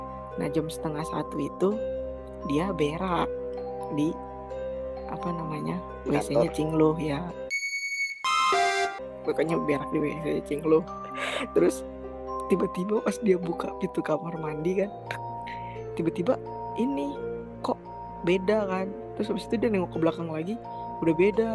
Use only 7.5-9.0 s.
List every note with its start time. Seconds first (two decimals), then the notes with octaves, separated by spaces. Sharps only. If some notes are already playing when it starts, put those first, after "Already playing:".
7.51 C#7
8.24 C6 D#6 E6
8.52 G4 F5 G5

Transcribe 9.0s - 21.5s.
Pokoknya berak di WC Cinglo terus tiba-tiba pas dia buka pintu kamar mandi kan tiba-tiba ini kok beda kan? Terus habis itu dia nengok ke belakang lagi udah beda.